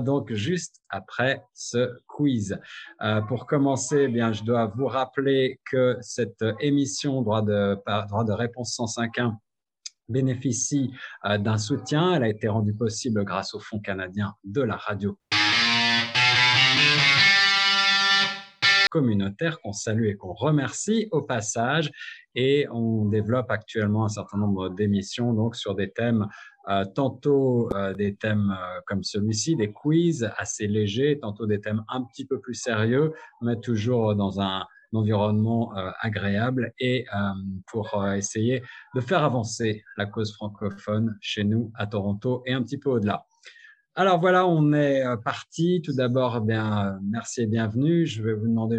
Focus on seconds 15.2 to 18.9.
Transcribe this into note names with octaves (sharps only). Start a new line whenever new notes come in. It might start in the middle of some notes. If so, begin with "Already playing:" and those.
G#2
A#2
B2
B2
C3
D3
C#3
G3
G3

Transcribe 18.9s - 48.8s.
communautaire qu'on salue et qu'on remercie au passage. Et on développe actuellement un certain nombre d'émissions donc sur des thèmes tantôt euh, des thèmes comme celui-ci, des quiz assez légers, tantôt des thèmes un petit peu plus sérieux, mais toujours dans un environnement agréable et pour essayer de faire avancer la cause francophone chez nous à Toronto et un petit peu au-delà. Alors voilà, on est euh, parti. Tout d'abord, eh bien, merci et bienvenue. Je vais vous demander